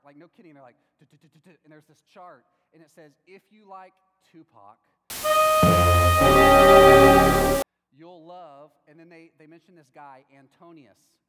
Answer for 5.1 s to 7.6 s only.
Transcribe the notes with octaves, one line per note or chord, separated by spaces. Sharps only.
D#5
F2
D1 C#4 G4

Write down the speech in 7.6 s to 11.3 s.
you'll love. And then they, they mention this guy, Antonius.